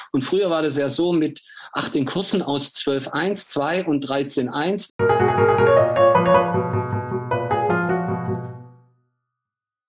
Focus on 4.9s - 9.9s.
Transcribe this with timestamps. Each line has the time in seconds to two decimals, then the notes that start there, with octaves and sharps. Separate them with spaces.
4.99 B2 A#4
5.09 G#4
5.20 B2 F#4
5.28 G#4
5.38 B2 A#4
5.48 G#4
5.58 B2 A#4
5.67 C#5
5.77 A#2 D#5
5.96 A#2 C#5
6.15 F3 B4
6.26 C#5
6.34 F3 B4
6.54 B2
6.73 B2
6.92 B2
7.11 B2
7.31 A#2 B4
7.50 A#2 G#4
7.69 F3 F4
7.88 F3 F#4
8.08 B2
8.28 B2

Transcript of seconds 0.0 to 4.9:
Und früher war das ja so mit, ach, den Kursen aus 12.1, 2 und 13.1,